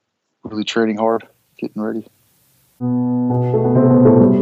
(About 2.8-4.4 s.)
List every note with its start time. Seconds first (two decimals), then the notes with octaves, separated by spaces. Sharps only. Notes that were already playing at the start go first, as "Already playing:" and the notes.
Already playing: B2 B3
3.30 B2 B3
3.53 A3
3.64 B3
3.75 C3 C4
3.82 A3
3.90 B2 B3
4.05 A2 A3
4.20 G3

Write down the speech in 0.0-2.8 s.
really training hard, getting ready.